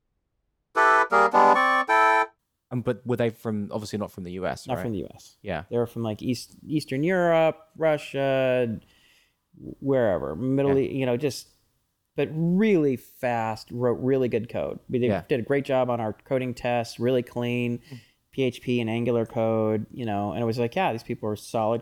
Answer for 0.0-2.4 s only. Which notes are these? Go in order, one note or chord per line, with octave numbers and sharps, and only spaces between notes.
E4 G4 A4 B4
G3 A#3 G#4 A#4
G3 G#3 B3 D4
C4 D5 C#6
E4 A4 G5